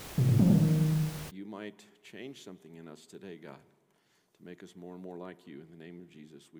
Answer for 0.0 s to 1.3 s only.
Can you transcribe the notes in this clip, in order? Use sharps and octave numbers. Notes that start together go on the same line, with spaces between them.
A#2
A2
F3
D#3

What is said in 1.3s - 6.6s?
you might change something in us today, God, to make us more and more like you. In the name of Jesus, we